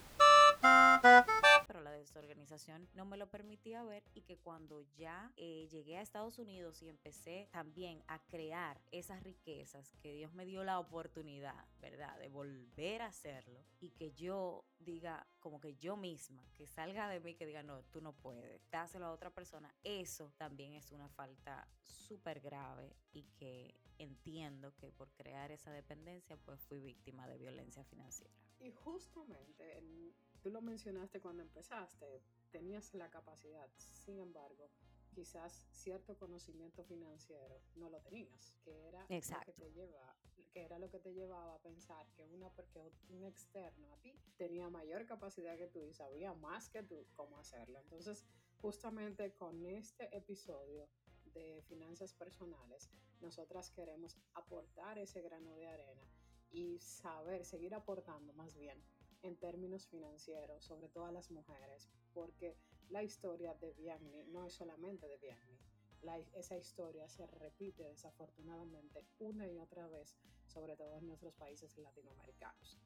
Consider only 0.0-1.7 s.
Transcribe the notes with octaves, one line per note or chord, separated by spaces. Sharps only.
D5 E6
C4 F5
B3 B4
A4
D5 G5 A5 D6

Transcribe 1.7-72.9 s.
pero la desorganización no me lo permitía ver y que cuando ya eh, llegué a Estados Unidos y empecé también a crear esas riquezas, que Dios me dio la oportunidad, ¿verdad?, de volver a hacerlo y que yo diga, como que yo misma, que salga de mí, que diga, no, tú no puedes, dáselo a otra persona, eso también es una falta súper grave y que entiendo que por crear esa dependencia, pues fui víctima de violencia financiera. Y justamente, tú lo mencionaste cuando empezaste, tenías la capacidad, sin embargo, quizás cierto conocimiento financiero no lo tenías, que era, Lo que, te lleva, que era lo que te llevaba a pensar que, una, porque un externo a ti tenía mayor capacidad que tú y sabía más que tú cómo hacerlo. Entonces, justamente con este episodio de finanzas personales, nosotras queremos aportar ese grano de arena y saber, seguir aportando más bien en términos financieros, sobre todo a las mujeres, porque la historia de Bianni no es solamente de Bianni. esa historia se repite desafortunadamente una y otra vez, sobre todo en nuestros países latinoamericanos.